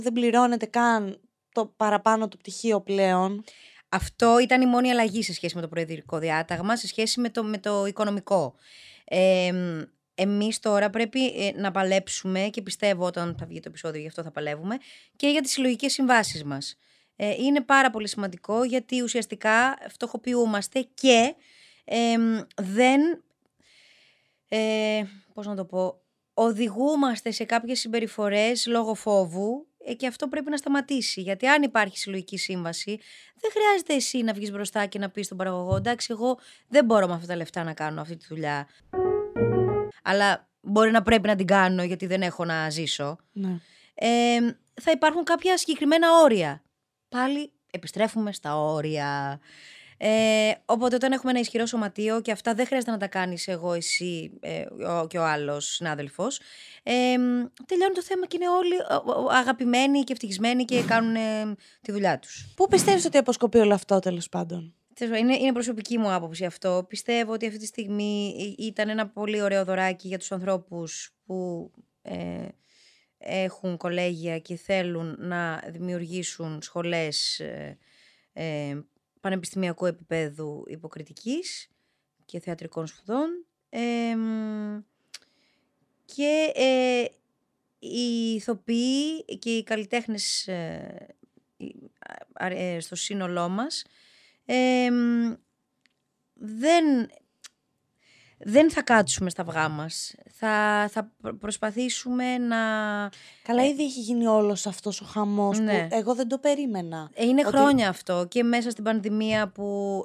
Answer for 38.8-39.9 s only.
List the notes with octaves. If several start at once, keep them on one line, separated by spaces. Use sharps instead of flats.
F#4
G#4
A#2 G#3 A#4
F#4
G#4